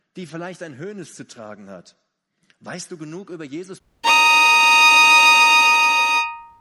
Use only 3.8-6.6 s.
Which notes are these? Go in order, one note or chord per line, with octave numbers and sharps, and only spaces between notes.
A#5 D#6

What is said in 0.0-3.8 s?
die vielleicht ein Höhnes zu tragen hat. Weißt du genug über Jesus?